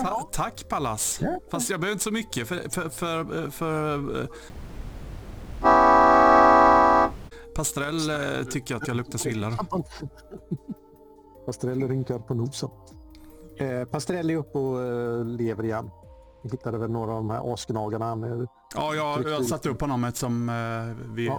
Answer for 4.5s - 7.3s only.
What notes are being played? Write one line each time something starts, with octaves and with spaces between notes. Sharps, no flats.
B3 C#4 E4 G4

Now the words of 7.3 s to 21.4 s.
Pastrell eh, tycker att jag luktar så illa. Pastrell rynkar på nosen. Eh, Pastrell är uppe och eh, lever igen. Vi hittade väl några av de här asgnagarna. Med, Ja, jag, jag satte upp honom eftersom eh, vi Ja.